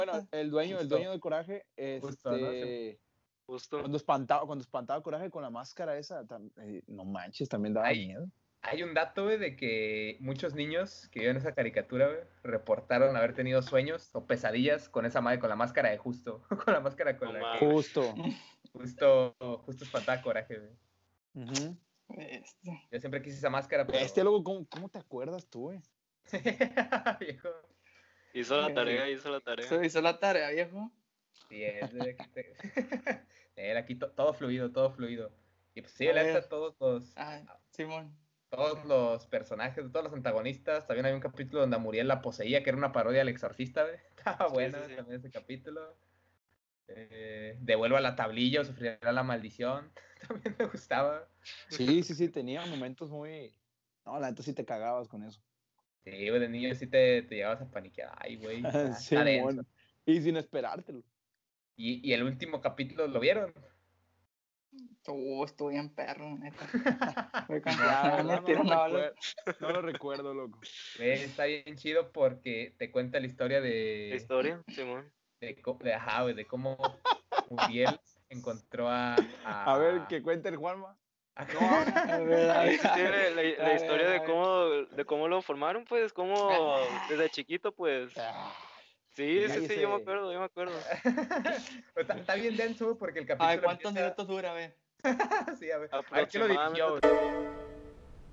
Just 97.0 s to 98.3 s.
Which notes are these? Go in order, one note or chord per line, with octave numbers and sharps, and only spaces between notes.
D4 A4 B4 D#5 E5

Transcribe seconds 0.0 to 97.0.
Bueno, el dueño, el Justo. dueño de Coraje, este, Justo, ¿no? Sí. Justo. cuando espantaba, cuando espantaba Coraje con la máscara esa, tam- eh, no manches, también daba Ay. miedo. Hay un dato, güey, de que muchos niños que vieron esa caricatura, güey, reportaron haber tenido sueños o pesadillas con esa madre, con la máscara de justo, con la máscara con la que Justo. justo, justo espantaba coraje, güey. Este, Yo siempre quise esa máscara, pero... Este loco, ¿cómo, cómo te acuerdas tú, güey? Viejo. Hizo la tarea, hizo la tarea. Hizo la tarea, viejo. Sí, es de que te- Era aquí to- todo fluido, todo fluido. Y pues sí, A la ver. neta, todos los, Ay, Simón. todos los personajes, todos los antagonistas. También hay un capítulo donde a Muriel la poseía, que era una parodia al exorcista, güey. Estaba Sí, sí. también ese capítulo. Eh, Devuelva la tablilla o sufrirá la maldición. También me gustaba. Sí, sí, sí, tenía momentos muy. No, la neta sí te cagabas con eso. Sí, güey, de niño sí te, te llevabas a paniquear. Ay, güey. Sí, denso. mon. y sin esperártelo. y, y el último capítulo, ¿lo vieron? Uh, estuvo bien perro, neta. Verdad, no, lo no recuerdo, loco. Güey, está bien chido porque te cuenta la historia de... La historia, Simón. de, de, ajá, güey, de cómo Muriel encontró a, a, A ver, que cuente el Juanma. Tiene la, la A historia de cómo, de cómo lo formaron, pues, cómo desde chiquito, pues. Sí, Ya sí, sí, hice- yo me acuerdo, yo me acuerdo. está, está bien denso güey, porque el capítulo Ay, ¿cuántos empieza- minutos dura? A ver. sí, a ver, a ver quién lo dirigió Aproximadamente güey?